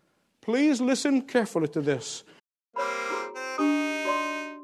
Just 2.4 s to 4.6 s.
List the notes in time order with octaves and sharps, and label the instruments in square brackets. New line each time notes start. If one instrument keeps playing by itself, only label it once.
[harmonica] G3 A#3 C4 [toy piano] C#5 B5
[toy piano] E4 F#4 G#4
[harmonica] C4
[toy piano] D4 G4 D#6 [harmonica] D#4
[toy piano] F#4 D5 C6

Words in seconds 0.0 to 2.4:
Please listen carefully to this.